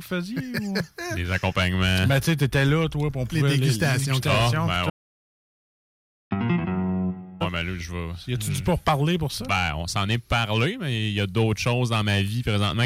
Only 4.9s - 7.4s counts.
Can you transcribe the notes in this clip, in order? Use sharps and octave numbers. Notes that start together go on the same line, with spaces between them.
G2
A#2
F3
E2
F#2